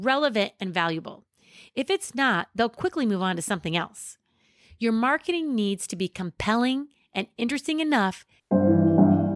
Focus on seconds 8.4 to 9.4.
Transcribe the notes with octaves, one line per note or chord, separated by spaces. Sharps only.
G2 C5
E3
E3
G2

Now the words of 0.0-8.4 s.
relevant, and valuable. If it's not, they'll quickly move on to something else. Your marketing needs to be compelling and interesting enough